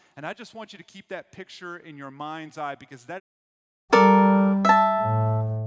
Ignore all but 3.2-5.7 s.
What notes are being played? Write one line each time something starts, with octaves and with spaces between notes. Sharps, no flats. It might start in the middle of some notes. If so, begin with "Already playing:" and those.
G3 A4 A#4 D5
E5 A5
A2